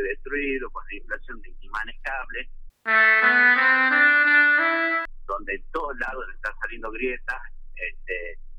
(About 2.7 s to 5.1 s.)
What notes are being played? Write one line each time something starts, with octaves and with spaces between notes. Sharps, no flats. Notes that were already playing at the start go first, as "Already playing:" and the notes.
A3
B3
C4
D4
D4
E4